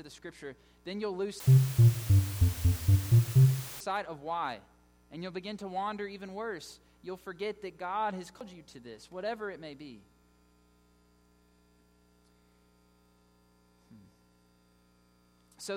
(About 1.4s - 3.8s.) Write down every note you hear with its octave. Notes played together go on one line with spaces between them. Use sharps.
C3
A#2
G2
F2
F2
G2
A#2
C3